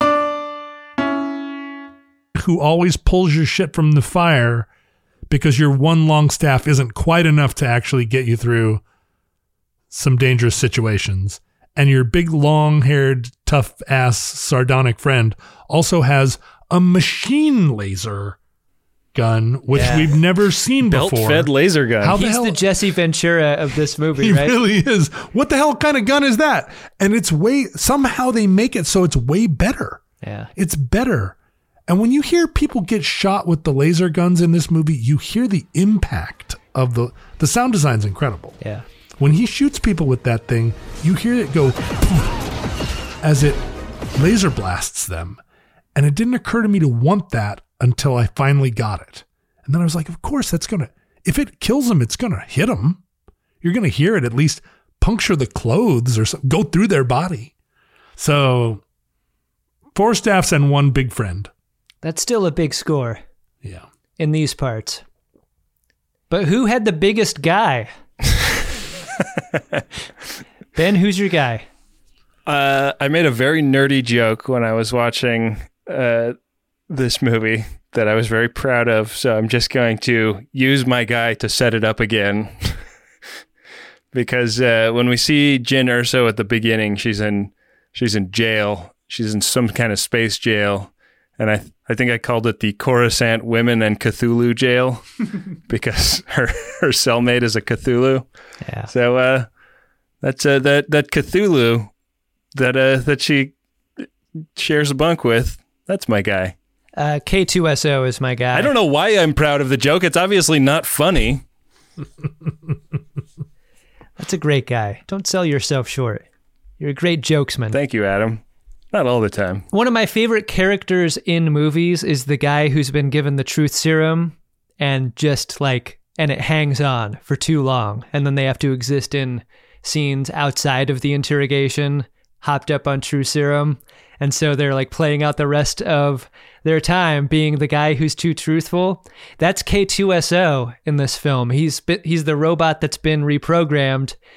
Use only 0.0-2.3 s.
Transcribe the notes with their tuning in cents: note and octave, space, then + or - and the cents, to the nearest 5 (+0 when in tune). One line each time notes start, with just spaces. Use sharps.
D4 +0 D5 +0
C#4 +15 E4 +0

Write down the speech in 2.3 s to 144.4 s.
who always pulls your shit from the fire because your one long staff isn't quite enough to actually get you through some dangerous situations. And your big, long haired, tough ass, sardonic friend also has a machine laser gun, which Yeah. we've never seen Belt before. fed laser gun. How the He's hell? the Jesse Ventura of this movie, He right? really is. What the hell kind of gun is that? And it's way somehow they make it so it's way better. Yeah. It's better. And when you hear people get shot with the laser guns in this movie, you hear the impact of the the sound design's incredible. Yeah. When he shoots people with that thing, you hear it go as it laser blasts them. And it didn't occur to me to want that until I finally got it. And then I was like, of course, that's going to, if it kills them, it's going to hit them. You're going to hear it at least puncture the clothes or so, go through their body. So, four staffs and one big friend. That's still a big score Yeah. in these parts. But who had the biggest guy? ben, who's your guy? Uh, I made a very nerdy joke when I was watching uh, this movie that I was very proud of. So I'm just going to use my guy to set it up again. because uh, when we see Jyn Erso at the beginning, she's in she's in jail. She's in some kind of space jail, and I I think I called it the Coruscant Women and Cthulhu jail because her her cellmate is a Cthulhu. Yeah. So uh, that's uh, that that Cthulhu that uh, that she shares a bunk with. That's my guy. Uh, K2SO is my guy. I don't know why I'm proud of the joke. It's obviously not funny. That's a great guy. Don't sell yourself short. You're a great jokesman. Thank you, Adam. Not all the time. One of my favorite characters in movies is the guy who's been given the truth serum and just like, and it hangs on for too long. And then they have to exist in scenes outside of the interrogation, hopped up on true serum. And so they're like playing out the rest of their time being the guy who's too truthful. That's K2SO in this film. He's he's the robot that's been reprogrammed